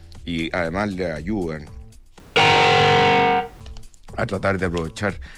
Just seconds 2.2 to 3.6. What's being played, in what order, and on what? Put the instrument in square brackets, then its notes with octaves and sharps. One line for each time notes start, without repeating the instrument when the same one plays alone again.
[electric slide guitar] A#4 F#5 G5 A#5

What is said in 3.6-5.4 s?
a tratar de aprovechar